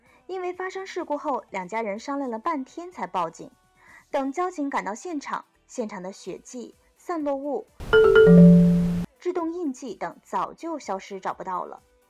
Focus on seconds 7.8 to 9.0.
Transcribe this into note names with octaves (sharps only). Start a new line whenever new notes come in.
A4
G4
A4
F3
F3